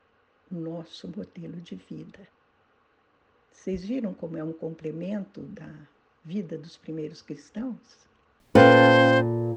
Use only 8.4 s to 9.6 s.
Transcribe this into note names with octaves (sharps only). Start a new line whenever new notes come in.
A#2 C#4 A4 B4 C5 F5 G5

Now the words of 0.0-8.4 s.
o nosso modelo de vida. Vocês viram como é um complemento da vida dos primeiros cristãos?